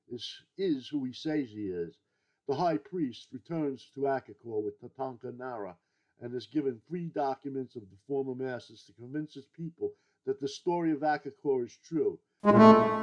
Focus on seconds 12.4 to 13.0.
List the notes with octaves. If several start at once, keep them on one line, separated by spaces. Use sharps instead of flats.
G#3
A#2
A3